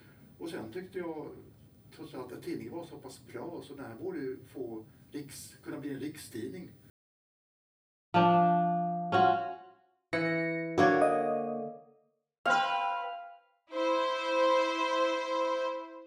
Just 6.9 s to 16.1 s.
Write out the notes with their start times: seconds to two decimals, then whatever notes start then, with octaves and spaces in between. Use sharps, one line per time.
8.14 F3 D4
9.12 C#4 F4 F#4
10.13 E3 A#6 C#7
10.78 D3 A#3 F#4 C#5
11.01 D#5
12.45 C4 B4 F5
13.72 E4 C5